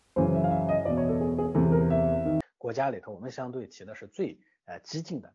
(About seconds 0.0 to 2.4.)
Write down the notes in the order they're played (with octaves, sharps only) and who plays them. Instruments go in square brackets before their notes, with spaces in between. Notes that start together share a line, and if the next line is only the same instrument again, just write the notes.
[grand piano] F#2 C#3 E3 C5
E5
F5
E5
D#5
E2 B2 D5
C#5
A4
G#4
G#4
E2 C3 E3 A4
A#4
E5
D#3